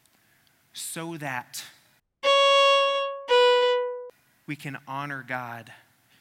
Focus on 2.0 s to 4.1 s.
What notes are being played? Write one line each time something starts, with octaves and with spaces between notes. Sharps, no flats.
C#5
B4